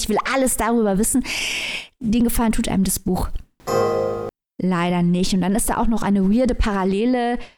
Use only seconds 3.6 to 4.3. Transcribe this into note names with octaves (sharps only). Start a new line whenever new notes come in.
A#1 G#2 D#3 C5